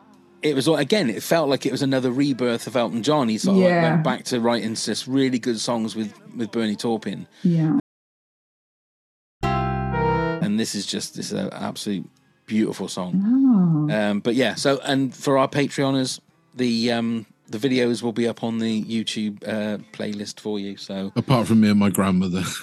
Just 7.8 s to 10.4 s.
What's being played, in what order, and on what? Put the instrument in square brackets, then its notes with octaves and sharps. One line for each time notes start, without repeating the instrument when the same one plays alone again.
[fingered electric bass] C2 [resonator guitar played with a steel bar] E4 F4 G4
[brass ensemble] E3 A#4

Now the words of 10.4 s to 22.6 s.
and this is just this is an absolute beautiful song. Oh. Um, but yeah, so and for our Patreoners, the um, the videos will be up on the YouTube uh, playlist for you. So, Apart from me and my grandmother.